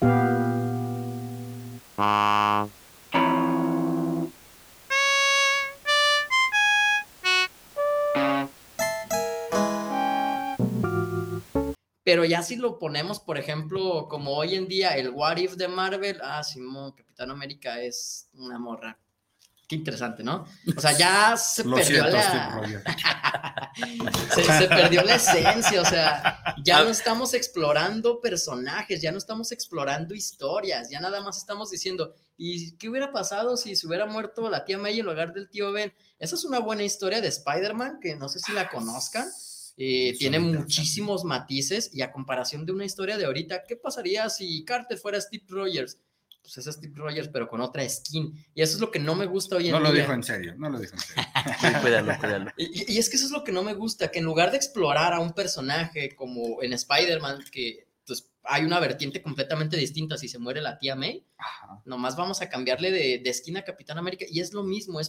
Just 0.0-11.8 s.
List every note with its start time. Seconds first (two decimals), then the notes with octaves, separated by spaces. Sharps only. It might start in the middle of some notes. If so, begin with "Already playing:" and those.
0.02 A#2 B3 G4 F5
1.99 G#2
3.14 E3 F3 C4 C#5 A#5 B5
4.91 C#5
5.87 D5
6.31 C6
6.53 G#5
7.25 F#4
7.77 D5
8.16 C#3
8.79 E5 A5 C6
9.11 A#4 E5 G#5
9.52 E3 G#3 B4
9.88 C#4 G5
10.59 B2 F#3 G3 A3
10.83 G#2 E3 F4 F#4 D6 F6
11.55 C#2 C#4 A4